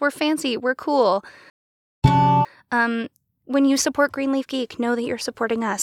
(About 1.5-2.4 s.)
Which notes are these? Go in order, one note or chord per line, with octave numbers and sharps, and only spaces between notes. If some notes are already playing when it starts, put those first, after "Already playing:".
C3 F3 C#4 D4 F#4 A5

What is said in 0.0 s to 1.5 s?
We're fancy. We're cool.